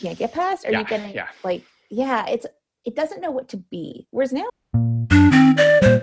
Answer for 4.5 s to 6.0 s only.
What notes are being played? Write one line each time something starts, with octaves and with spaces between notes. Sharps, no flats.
A#2
F#2 D4
D#3 C4
D5
A#2 G3 C5